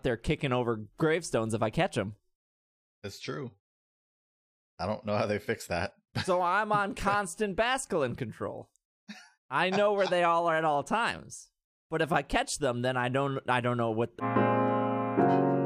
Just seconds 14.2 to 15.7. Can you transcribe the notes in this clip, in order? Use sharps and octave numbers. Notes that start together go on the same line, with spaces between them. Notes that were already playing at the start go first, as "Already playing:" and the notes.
Already playing: A#2 G#3 C4
A#2 G#3 C4
C#3 F#3 A#3 F4